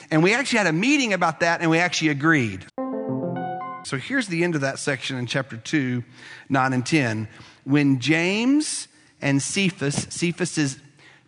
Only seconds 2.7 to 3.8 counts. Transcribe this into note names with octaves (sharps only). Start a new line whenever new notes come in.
C4
A3
C3
F3
F#5
C6